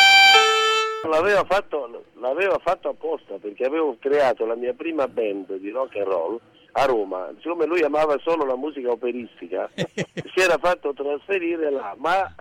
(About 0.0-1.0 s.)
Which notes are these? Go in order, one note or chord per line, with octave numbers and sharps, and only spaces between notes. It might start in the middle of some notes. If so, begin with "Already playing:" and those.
Already playing: G5
A4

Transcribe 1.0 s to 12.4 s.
No, l'aveva fatto, l'aveva fatto apposta perché avevo creato la mia prima band di rock and roll a Roma, siccome lui amava solo la musica operistica, si era fatto trasferire là, ma